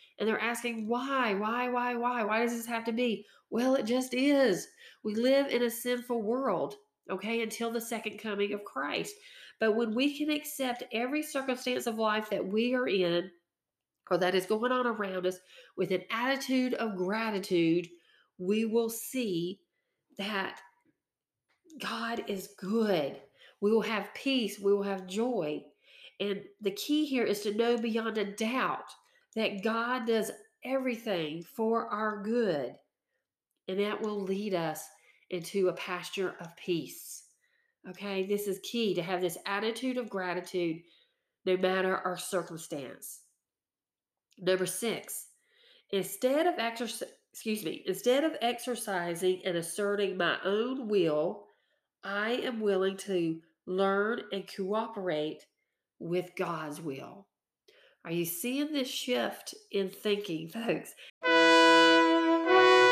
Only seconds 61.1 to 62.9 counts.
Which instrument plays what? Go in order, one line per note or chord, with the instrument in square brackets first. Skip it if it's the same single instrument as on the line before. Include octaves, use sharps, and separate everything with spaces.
[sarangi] E4 [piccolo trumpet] B4
[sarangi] F#4 [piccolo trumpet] B4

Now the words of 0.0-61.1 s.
And they're asking, why, why, why, why? Why does this have to be? Well, it just is. We live in a sinful world, okay, until the second coming of Christ. But when we can accept every circumstance of life that we are in or that is going on around us with an attitude of gratitude, we will see that God is good we will have peace. We will have joy. And the key here is to know beyond a doubt that God does everything for our good. And that will lead us into a pasture of peace. Okay, this is key to have this attitude of gratitude no matter our circumstance. Number six, instead of excuse me, instead of exercising and asserting my own will, I am willing to learn, and cooperate with God's will. Are you seeing this shift in thinking, folks?